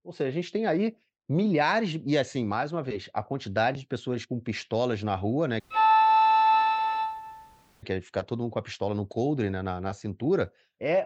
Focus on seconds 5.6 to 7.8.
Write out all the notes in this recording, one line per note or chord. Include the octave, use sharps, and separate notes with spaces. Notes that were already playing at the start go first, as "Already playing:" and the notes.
A5 E6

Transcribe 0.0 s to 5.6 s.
Ou seja, a gente tem aí milhares, e assim, mais uma vez, a quantidade de pessoas com pistolas na rua, né,